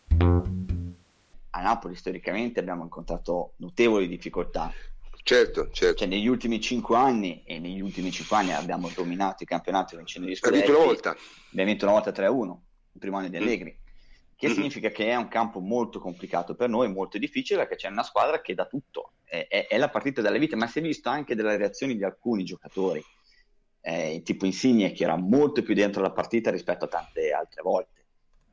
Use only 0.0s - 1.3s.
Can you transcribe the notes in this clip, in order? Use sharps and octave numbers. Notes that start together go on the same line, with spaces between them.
E2
F2
F#2
F2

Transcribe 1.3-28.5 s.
a Napoli storicamente abbiamo incontrato notevoli difficoltà Certo, certo. Cioè, negli ultimi cinque anni, e negli ultimi cinque anni abbiamo dominato i campionati vincendo gli scudetti. Abbiamo vinto una volta. Abbiamo vinto una volta 3-1, il primo anno di mm. Allegri. Mm. Che mm-hmm. significa che è un campo molto complicato per noi, molto difficile, perché c'è una squadra che dà tutto. È, è, è la partita della vita, ma si è visto anche dalle reazioni di alcuni giocatori. Eh, tipo Insigne, che era molto più dentro la partita rispetto a tante altre volte